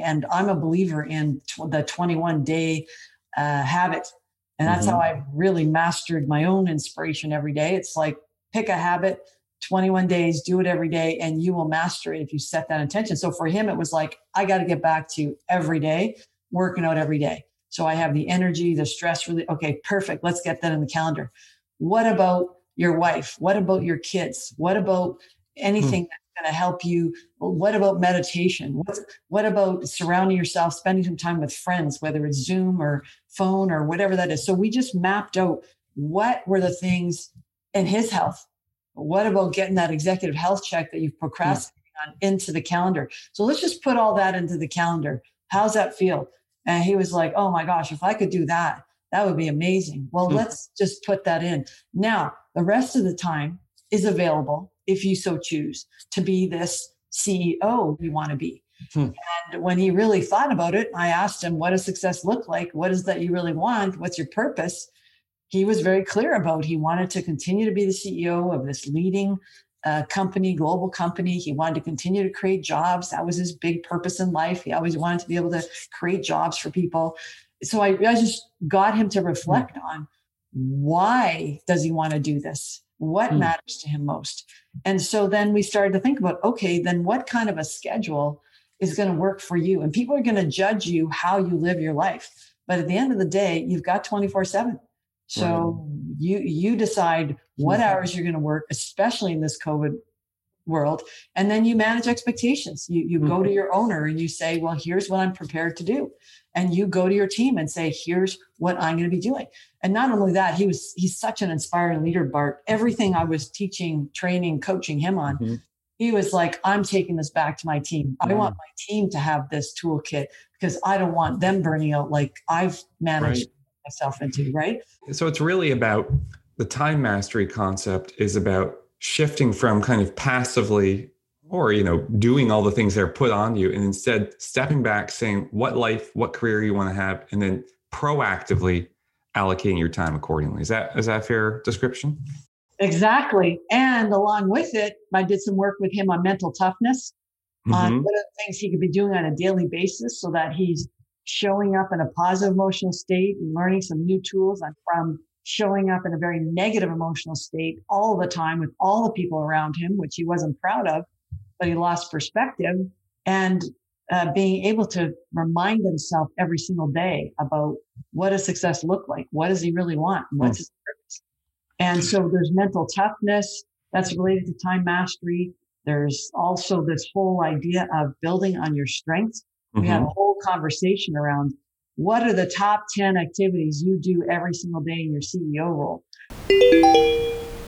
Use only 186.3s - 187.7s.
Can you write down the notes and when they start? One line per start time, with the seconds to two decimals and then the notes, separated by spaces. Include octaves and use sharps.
186.50 G4
186.61 B4
186.72 E4
186.83 G5
186.94 A#4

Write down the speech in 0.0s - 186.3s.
And I'm a believer in tw- the 21 day uh, habit. And that's mm-hmm. how I really mastered my own inspiration every day. It's like pick a habit, 21 days, do it every day, and you will master it if you set that intention. So for him, it was like, I got to get back to every day, working out every day. So I have the energy, the stress really. Okay, perfect. Let's get that in the calendar. What about your wife? What about your kids? What about anything hmm. that's going to help you? What about meditation? What, what about surrounding yourself, spending some time with friends, whether it's Zoom or phone or whatever that is? So we just mapped out what were the things in his health what about getting that executive health check that you've procrastinated on into the calendar? So let's just put all that into the calendar. How's that feel? And he was like, Oh my gosh, if I could do that, that would be amazing. Well, hmm. let's just put that in. Now, the rest of the time is available if you so choose to be this CEO you want to be. Hmm. And when he really thought about it, I asked him, What does success look like? What is that you really want? What's your purpose? He was very clear about he wanted to continue to be the CEO of this leading uh, company, global company. He wanted to continue to create jobs. That was his big purpose in life. He always wanted to be able to create jobs for people. So I, I just got him to reflect mm. on why does he want to do this? What mm. matters to him most? And so then we started to think about, okay, then what kind of a schedule is going to work for you? And people are going to judge you how you live your life. But at the end of the day, you've got 24 seven. So right. you you decide what hours you're going to work, especially in this COVID world, and then you manage expectations. You you mm-hmm. go to mm-hmm. your owner and you say, "Well, here's what I'm prepared to do," and you go to your team and say, "Here's what I'm going to be doing." And not only that, he was he's such an inspiring leader, Bart. Everything I was teaching, training, coaching him on. Mm-hmm. He was like, I'm taking this back to my team. I want my team to have this toolkit because I don't want them burning out like I've managed right myself into, right? So it's really about the time mastery concept is about shifting from kind of passively or you know doing all the things that are put on you and instead stepping back saying what life what career you want to have and then proactively allocating your time accordingly is that is that a fair description exactly and along with it i did some work with him on mental toughness mm-hmm. on what are the things he could be doing on a daily basis so that he's showing up in a positive emotional state and learning some new tools. I'm from showing up in a very negative emotional state all the time with all the people around him, which he wasn't proud of, but he lost perspective and uh, being able to remind himself every single day about what does success look like? What does he really want? What's mm. his purpose? And so there's mental toughness that's related to time mastery. There's also this whole idea of building on your strengths. We mm-hmm. had a whole conversation around what are the top 10 activities you do every single day in your CEO role?